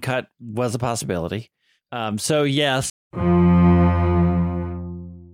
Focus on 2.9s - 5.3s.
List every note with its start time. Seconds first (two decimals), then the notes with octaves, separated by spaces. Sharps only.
3.15 F2 F3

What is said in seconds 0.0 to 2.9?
cut was a possibility. Um, so yes,